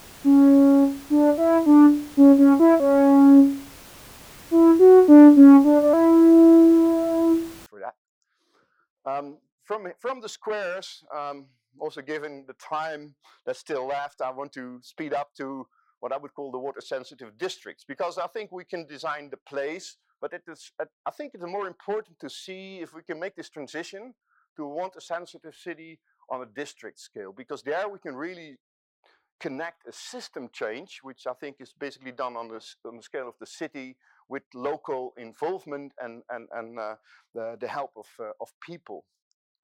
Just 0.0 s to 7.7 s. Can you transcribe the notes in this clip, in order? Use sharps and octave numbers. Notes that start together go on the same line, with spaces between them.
C#4
D4
E4
D4
C#4
C#4
E4
C#4
E4
F#4
D4
C#4
D4
D4
E4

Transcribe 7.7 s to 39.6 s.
for that. Um, from from the squares, um, also given the time that's still left, I want to speed up to what I would call the water sensitive districts, because I think we can design the place, but it is, I think it's more important to see if we can make this transition to a water sensitive city on a district scale because there we can really connect a system change, which I think is basically done on the, on the scale of the city with local involvement and, and, and uh, the, the help of, uh, of people.